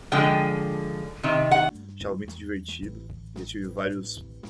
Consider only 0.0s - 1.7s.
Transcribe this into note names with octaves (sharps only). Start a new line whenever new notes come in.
D3 F3 G#3 G5
C3 D#3
F#5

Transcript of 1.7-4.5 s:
Achava muito divertido. Já tive vários